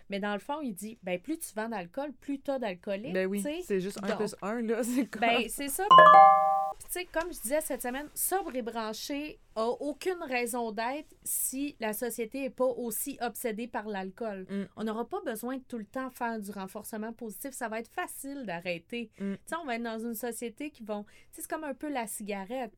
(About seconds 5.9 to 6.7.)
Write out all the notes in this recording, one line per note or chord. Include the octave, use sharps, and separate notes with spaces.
C6
D#5
D6
G5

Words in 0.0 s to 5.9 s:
Mais dans le fond, il dit, ben plus tu vends d'alcool, plus t'as d'alcoolique, Ben oui, c'est juste un Donc, plus un, là. C'est ben, c'est ça.